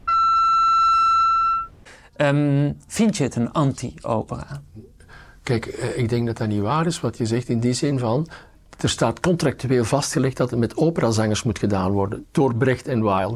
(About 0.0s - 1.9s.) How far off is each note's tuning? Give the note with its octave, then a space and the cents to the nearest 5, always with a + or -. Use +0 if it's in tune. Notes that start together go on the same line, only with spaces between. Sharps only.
E6 +30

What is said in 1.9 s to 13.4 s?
Um, vind je het een anti-opera? Kijk, eh, ik denk dat dat niet waar is wat je zegt in die zin van er staat contractueel vastgelegd dat het met operazangers moet gedaan worden. Door Brecht en Weil.